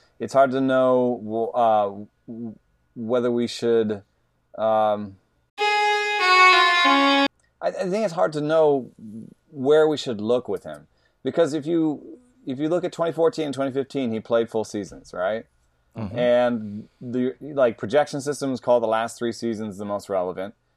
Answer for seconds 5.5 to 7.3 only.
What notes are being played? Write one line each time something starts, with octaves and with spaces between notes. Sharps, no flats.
G#4
F#4
F4
C#4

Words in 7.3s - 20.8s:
I, I think it's hard to know where we should look with him because if you if you look at 2014 and 2015, he played full seasons, right? Mm-hmm. And the like projection systems call the last three seasons the most relevant.